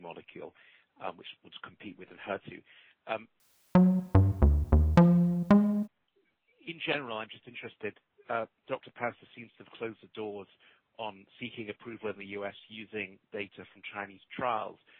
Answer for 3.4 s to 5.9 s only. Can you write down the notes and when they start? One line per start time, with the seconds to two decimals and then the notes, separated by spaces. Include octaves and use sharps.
3.75 F#3
4.15 G2
4.42 D2
4.72 D#2
4.97 F3
5.51 G#3